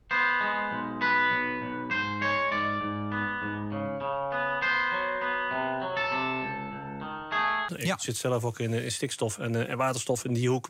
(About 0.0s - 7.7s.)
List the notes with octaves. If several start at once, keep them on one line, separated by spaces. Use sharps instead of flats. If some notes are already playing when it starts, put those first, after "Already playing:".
B3 C5
G#3
B1
B3 B4
B1
B1
G#2 C5
G#3 C#5
G#2 D5
G#2
B3
G#2
C#3
C#3
B3
B3 C5
F#3
B3
C3
F#3
A4
C3
C#2
C#2
D#3
A3 G#4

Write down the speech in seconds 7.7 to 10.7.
Ik Ja. zit zelf ook in, eh, in stikstof en, eh, en waterstof in die hoek.